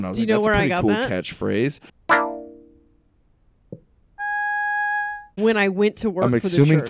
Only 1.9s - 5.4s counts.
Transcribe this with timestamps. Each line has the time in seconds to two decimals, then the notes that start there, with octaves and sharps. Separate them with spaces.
2.09 A#3 D4 E4
4.20 G#5